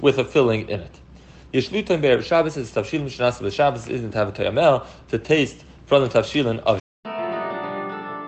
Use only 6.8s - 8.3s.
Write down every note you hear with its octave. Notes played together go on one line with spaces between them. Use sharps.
A3 B3 A#4
F3 F#3
G3 D#4 F#5
D4
F3 G3
D4 A4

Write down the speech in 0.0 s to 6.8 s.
with a filling in it. Yeshlutan be'er Shabbos is tavshil mishanas Shabbos isn't have a tayamel to taste from the tavshilin of